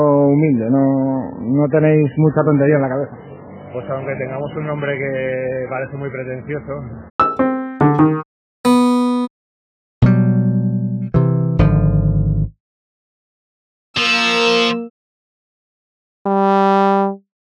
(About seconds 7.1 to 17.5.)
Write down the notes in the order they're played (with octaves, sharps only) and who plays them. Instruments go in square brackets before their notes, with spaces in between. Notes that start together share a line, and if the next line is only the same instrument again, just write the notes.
[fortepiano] E6
C4
D3
D#3
[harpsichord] B3
[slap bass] B2 F#3 G3
C3 E3
G#1 D3 F3
[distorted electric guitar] F3 [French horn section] A#3 [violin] E6
[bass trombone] G3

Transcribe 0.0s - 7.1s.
humilde, no, no tenéis mucha tontería en la cabeza. Pues aunque tengamos un nombre que parece muy pretencioso,